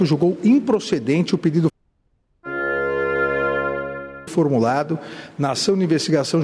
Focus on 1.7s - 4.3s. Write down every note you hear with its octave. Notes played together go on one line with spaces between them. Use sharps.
C#2 F4